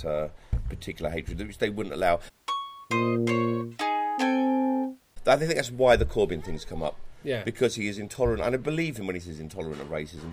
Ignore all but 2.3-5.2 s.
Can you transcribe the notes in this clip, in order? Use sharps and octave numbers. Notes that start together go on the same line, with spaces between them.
C#6
A#2 C5 D#5
C5 C#5
D#4 G#4
C4 A4 G5 G#5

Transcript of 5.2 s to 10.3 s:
I think that's why the Corbyn things come up. Yeah. Because he is intolerant, and I believe him when he says intolerant of racism.